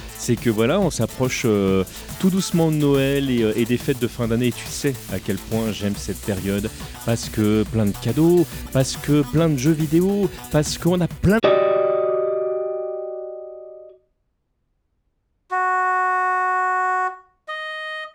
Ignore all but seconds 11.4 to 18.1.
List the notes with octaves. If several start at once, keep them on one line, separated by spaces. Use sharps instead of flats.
F#4 G4 D5 D#5
F#4
D#5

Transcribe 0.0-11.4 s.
c'est que voilà, on s'approche euh, tout doucement de Noël et, euh, et des fêtes de fin d'année. Et tu sais à quel point j'aime cette période. Parce que plein de cadeaux, parce que plein de jeux vidéo, parce qu'on a plein